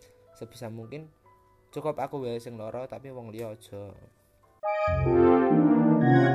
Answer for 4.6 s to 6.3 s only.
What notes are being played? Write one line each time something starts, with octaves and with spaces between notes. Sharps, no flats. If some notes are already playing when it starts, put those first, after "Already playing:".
D#5 G#5 D#6 D7
C2 F2
C4 F4 G4 A4
D#3 E3 A#3 D4 D#4
C3 C#4 F4 F#5 G#6 A#6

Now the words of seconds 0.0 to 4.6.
sebisa mungkin cukup aku wae sing lara tapi wong liya aja